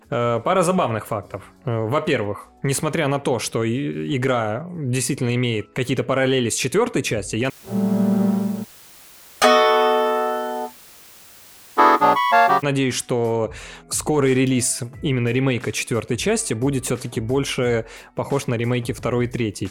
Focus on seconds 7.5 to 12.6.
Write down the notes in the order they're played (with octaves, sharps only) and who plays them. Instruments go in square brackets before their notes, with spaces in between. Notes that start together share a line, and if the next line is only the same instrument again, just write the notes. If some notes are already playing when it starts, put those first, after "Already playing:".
[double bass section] A#2 F#3 G3 A3 A#3
[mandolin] B3 F#4 A4 D#5
[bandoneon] B3 D4 E4 F#4 G#4 A4
B2 F#3 D4 G#4
B5 C#6
A#3 C#5 F5 A5
C#3 F#3 F#4 G4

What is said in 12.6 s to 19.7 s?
надеюсь, что скорый релиз именно ремейка четвертой части будет все-таки больше похож на ремейки второй и третьей,